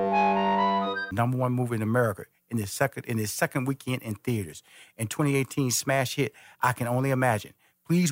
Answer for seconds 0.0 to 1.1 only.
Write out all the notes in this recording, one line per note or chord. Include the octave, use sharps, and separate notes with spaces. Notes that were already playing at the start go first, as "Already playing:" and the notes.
Already playing: G2
G#5
A#5
B5
D#6
G6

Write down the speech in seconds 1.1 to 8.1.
number one movie in America in his second in his second weekend in theaters. and 2018 smash hit I Can Only Imagine. Please